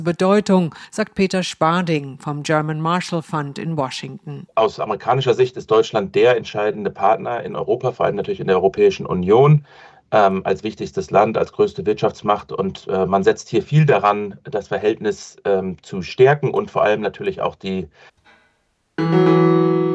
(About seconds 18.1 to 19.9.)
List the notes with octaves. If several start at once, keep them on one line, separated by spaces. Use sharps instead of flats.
E3
F#3
E3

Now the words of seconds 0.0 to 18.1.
Bedeutung, sagt Peter Sparding vom German Marshall Fund in Washington. Aus amerikanischer Sicht ist Deutschland der entscheidende Partner in Europa, vor allem natürlich in der Europäischen Union ähm, als wichtigstes Land, als größte Wirtschaftsmacht. Und äh, man setzt hier viel daran, das Verhältnis ähm, zu stärken und vor allem natürlich auch die